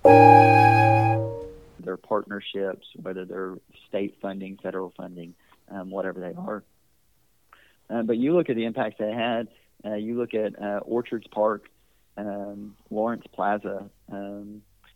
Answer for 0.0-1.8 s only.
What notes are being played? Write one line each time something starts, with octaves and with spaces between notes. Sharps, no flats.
A2 D4 A#4 C#5 G5 G#5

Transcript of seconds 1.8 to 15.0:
they're partnerships, whether they're state funding, federal funding, um, whatever they are. Uh, but you look at the impacts they had. Uh, you look at uh, Orchards Park, um, Lawrence Plaza. Um,